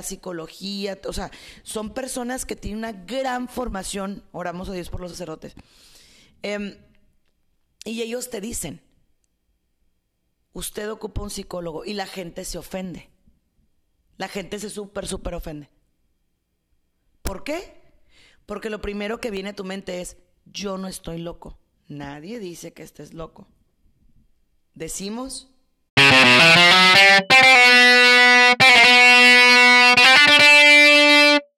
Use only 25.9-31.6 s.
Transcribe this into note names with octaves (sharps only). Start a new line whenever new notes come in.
C#3
C3
B2
E3
F3
F#3
G3
C4
C4
B3
C4
B3
A#3
B3
B3
C4
D4
D4
D4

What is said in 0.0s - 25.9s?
psicología, o sea, son personas que tienen una gran formación, oramos a Dios por los sacerdotes. Em, y ellos te dicen, usted ocupa un psicólogo y la gente se ofende. La gente se súper, súper ofende. ¿Por qué? Porque lo primero que viene a tu mente es, yo no estoy loco. Nadie dice que estés loco. Decimos